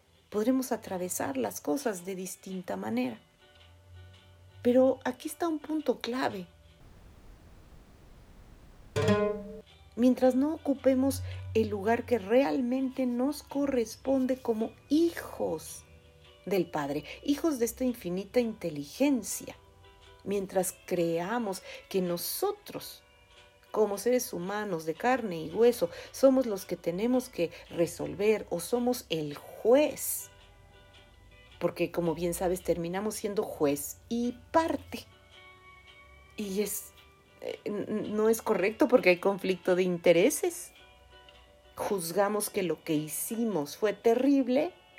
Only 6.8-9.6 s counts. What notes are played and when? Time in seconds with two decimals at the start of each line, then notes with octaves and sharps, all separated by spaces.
8.96 D3
9.02 D#3
9.08 G#3